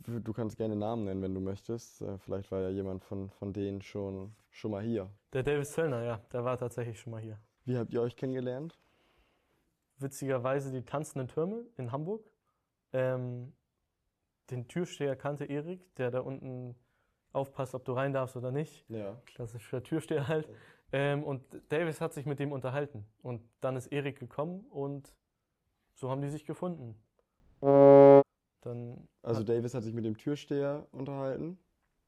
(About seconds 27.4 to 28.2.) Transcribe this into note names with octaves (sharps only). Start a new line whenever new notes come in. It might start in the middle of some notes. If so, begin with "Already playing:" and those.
C#3